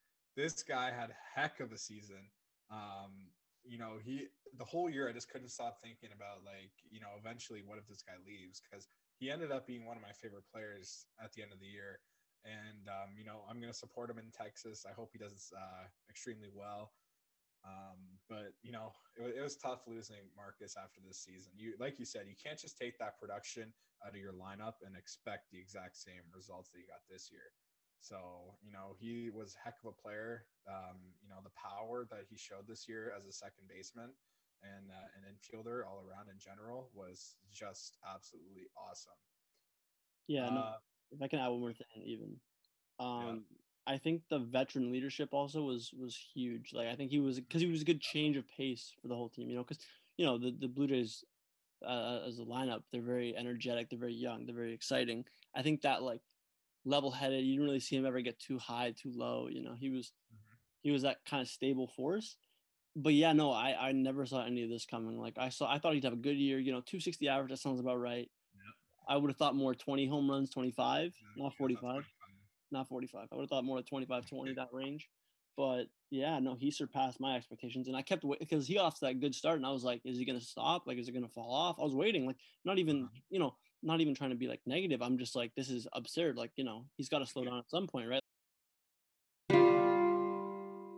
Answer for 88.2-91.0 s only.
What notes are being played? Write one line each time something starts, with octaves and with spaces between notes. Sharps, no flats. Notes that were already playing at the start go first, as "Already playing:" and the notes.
G3 F4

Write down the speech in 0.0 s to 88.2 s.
this guy had heck of a season. Um, you know, he the whole year I just couldn't stop thinking about like, you know, eventually what if this guy leaves? Because he ended up being one of my favorite players at the end of the year. And um, you know, I'm gonna support him in Texas. I hope he does uh, extremely well. Um, but you know, it, it was tough losing Marcus after this season. You, like you said, you can't just take that production out of your lineup and expect the exact same results that you got this year. So, you know, he was heck of a player. Um, you know, the power that he showed this year as a second baseman and uh, an infielder all around in general was just absolutely awesome. Yeah, no, uh, if I can add one more thing, even, um, yeah. I think the veteran leadership also was was huge. Like I think he was because he was a good change of pace for the whole team. You know, because you know the the Blue Jays uh, as a lineup, they're very energetic, they're very young, they're very exciting. I think that like level headed. You didn't really see him ever get too high, too low. You know, he was mm-hmm. he was that kind of stable force. But yeah, no, I I never saw any of this coming. Like I saw, I thought he'd have a good year. You know, 260 average. That sounds about right. I would have thought more 20 home runs, 25, yeah, not 45, not 45. I would have thought more like 25, 20 that range. But yeah, no, he surpassed my expectations, and I kept waiting because he off that good start, and I was like, is he gonna stop? Like, is it gonna fall off? I was waiting, like, not even, uh-huh. you know, not even trying to be like negative. I'm just like, this is absurd. Like, you know, he's got to slow down at some point, right?